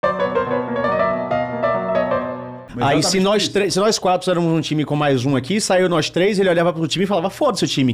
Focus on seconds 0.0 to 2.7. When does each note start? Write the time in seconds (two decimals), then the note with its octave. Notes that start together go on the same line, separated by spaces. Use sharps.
0.03 F#3 C5 D5
0.19 B4 C#5
0.24 B2
0.35 A#4 C5
0.46 B2 B4 C#5
0.68 A#3
0.76 C#5
0.84 D5
0.88 F#3 D#5
0.99 D5 E5
1.10 B2
1.31 B2 D#5 F5
1.52 A#3
1.63 D5 E5
1.74 F#3
1.88 E5
1.95 B2 C#5 D#5
2.11 C5 D5
2.16 B2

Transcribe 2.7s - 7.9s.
Aí se nós, se nós quatro éramos um time com mais um aqui, saiu nós três, ele olhava pro time e falava, foda-se o time.